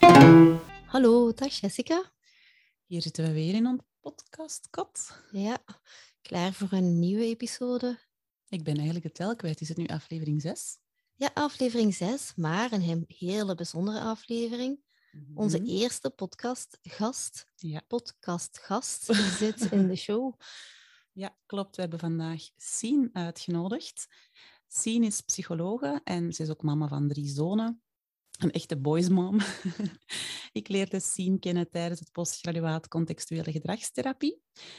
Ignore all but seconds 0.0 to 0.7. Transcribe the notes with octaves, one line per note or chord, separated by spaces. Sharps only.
F4
F3
C#3
E3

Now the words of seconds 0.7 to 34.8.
Hallo, dag Jessica. Hier zitten we weer in onze podcast, Kat. Ja, klaar voor een nieuwe episode. Ik ben eigenlijk het tel kwijt. Is het nu aflevering 6? Ja, aflevering 6, maar een hele bijzondere aflevering. Onze Mhm. eerste podcastgast, Ja. podcastgast, zit in de show. ja, klopt. We hebben vandaag Sien uitgenodigd. Sien is psychologe en ze is ook mama van drie zonen. Een echte boys mom. Ik leerde Sien kennen tijdens het postgraduaat contextuele gedragstherapie.